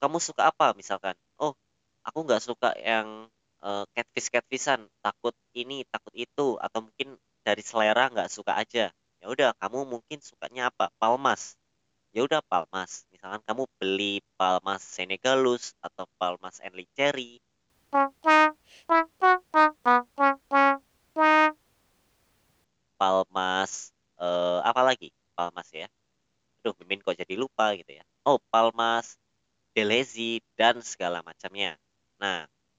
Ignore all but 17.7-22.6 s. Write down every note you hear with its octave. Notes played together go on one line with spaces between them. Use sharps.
C#4
D#4
E4
F#4
D#4
B3
C#4
C#4
D#4